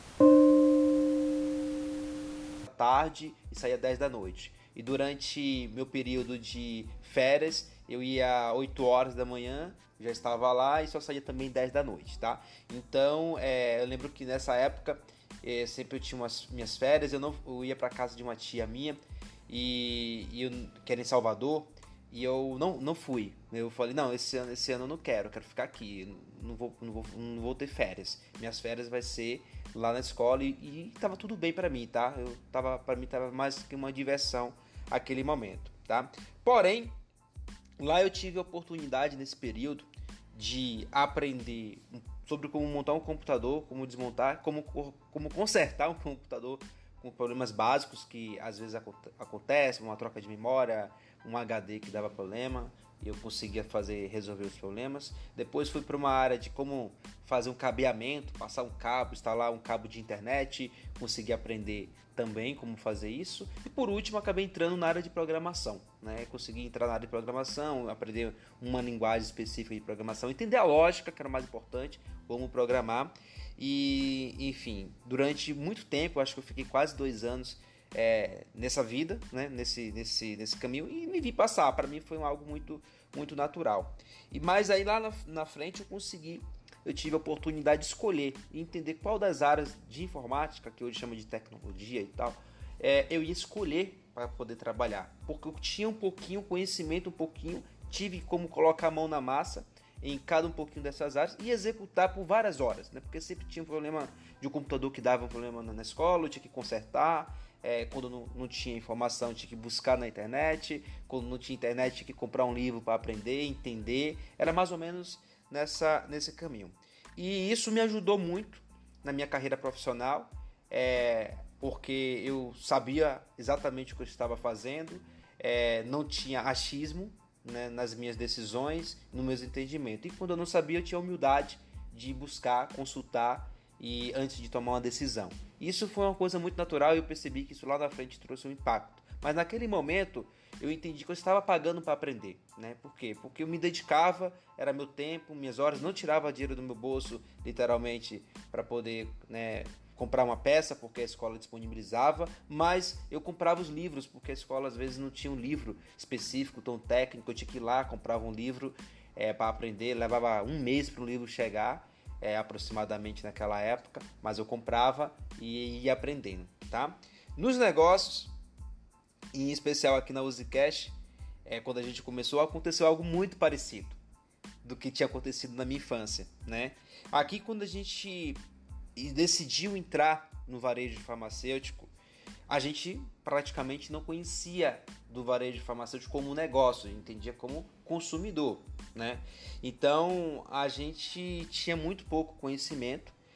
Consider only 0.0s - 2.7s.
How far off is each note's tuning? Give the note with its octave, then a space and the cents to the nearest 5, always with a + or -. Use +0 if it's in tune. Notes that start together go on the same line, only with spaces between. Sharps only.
D4 +35 C5 +5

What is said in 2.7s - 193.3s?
tarde e saía 10 da noite. E durante meu período de férias, eu ia 8 horas da manhã, já estava lá e só saía também 10 da noite, tá? Então, é, eu lembro que nessa época, é, sempre eu tinha umas minhas férias, eu não eu ia para casa de uma tia minha e, e eu, que era em Salvador, e eu não, não fui. Eu falei, não, esse ano, esse ano eu não quero, quero ficar aqui, não vou, não vou, não vou ter férias. Minhas férias vai ser lá na escola e, e tava tudo bem para mim, tá? Eu tava para mim tava mais que uma diversão aquele momento, tá? Porém, lá eu tive a oportunidade nesse período de aprender sobre como montar um computador, como desmontar, como, como consertar um computador com problemas básicos que às vezes acontecem, uma troca de memória, um HD que dava problema, eu conseguia fazer resolver os problemas. Depois fui para uma área de como fazer um cabeamento, passar um cabo, instalar um cabo de internet, consegui aprender também como fazer isso. E por último, acabei entrando na área de programação, né? Consegui entrar na área de programação, aprender uma linguagem específica de programação, entender a lógica, que era o mais importante, como programar. E, enfim, durante muito tempo, acho que eu fiquei quase dois anos é, nessa vida, né? nesse, nesse, nesse caminho, e me vi passar. Para mim foi algo muito, muito natural. E Mas aí lá na, na frente eu consegui eu tive a oportunidade de escolher e entender qual das áreas de informática, que hoje chama de tecnologia e tal, é, eu ia escolher para poder trabalhar. Porque eu tinha um pouquinho, conhecimento um pouquinho, tive como colocar a mão na massa em cada um pouquinho dessas áreas e executar por várias horas, né? Porque sempre tinha um problema de um computador que dava um problema na escola, eu tinha que consertar, é, quando não, não, tinha informação, tinha que buscar na internet, quando não tinha internet, tinha que comprar um livro para aprender, entender, era mais ou menos nessa, nesse caminho. E isso me ajudou muito na minha carreira profissional, é, porque eu sabia exatamente o que eu estava fazendo, é, não tinha achismo né, nas minhas decisões, no meus entendimentos. E quando eu não sabia, eu tinha humildade de buscar, consultar e antes de tomar uma decisão. Isso foi uma coisa muito natural e eu percebi que isso lá na frente trouxe um impacto. Mas naquele momento eu entendi que eu estava pagando para aprender, né? Por quê? Porque eu me dedicava, era meu tempo, minhas horas, não tirava dinheiro do meu bolso, literalmente, para poder, né, comprar uma peça porque a escola disponibilizava, mas eu comprava os livros porque a escola às vezes não tinha um livro específico, tão técnico, eu tinha que ir lá, comprava um livro é, para aprender, levava um mês para o livro chegar, é, aproximadamente naquela época, mas eu comprava e ia aprendendo, tá? Nos negócios, em especial aqui na Uzicash, é, quando a gente começou, aconteceu algo muito parecido do que tinha acontecido na minha infância, né? Aqui quando a gente decidiu entrar no varejo farmacêutico, a gente praticamente não conhecia do varejo farmacêutico como negócio, entendia como consumidor, né? Então a gente tinha muito pouco conhecimento